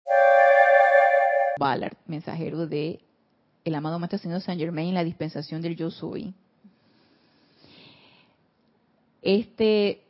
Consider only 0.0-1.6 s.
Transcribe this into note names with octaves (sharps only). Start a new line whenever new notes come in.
C#5 D5 F5 G5